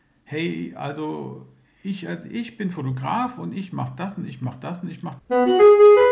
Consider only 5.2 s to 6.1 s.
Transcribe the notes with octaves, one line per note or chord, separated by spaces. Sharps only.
B3
F#4
G#4
G#4
B4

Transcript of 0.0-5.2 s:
Hey, also ich, ich bin Fotograf und ich mache das und ich mache das und ich mache